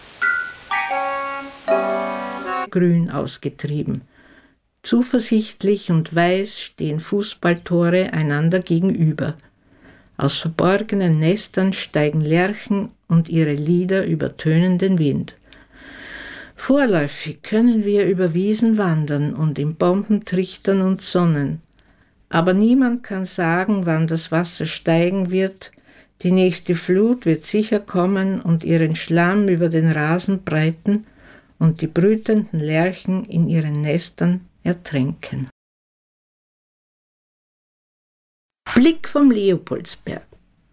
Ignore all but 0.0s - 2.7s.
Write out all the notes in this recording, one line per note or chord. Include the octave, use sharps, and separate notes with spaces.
F6 F#6 B6
G5 G#5 A#5 D6 B6 C#7
C#4 C#5 G5
G3 B3 C#4 G4 E5
C4 F#4 C#5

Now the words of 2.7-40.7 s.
Grün ausgetrieben. Zuversichtlich und weiß stehen Fußballtore einander gegenüber. Aus verborgenen Nestern steigen Lerchen und ihre Lieder übertönen den Wind. Vorläufig können wir über Wiesen wandern und in Bomben trichtern und sonnen. Aber niemand kann sagen, wann das Wasser steigen wird. Die nächste Flut wird sicher kommen und ihren Schlamm über den Rasen breiten und die brütenden Lerchen in ihren Nestern ertränken. Blick vom Leopoldsberg.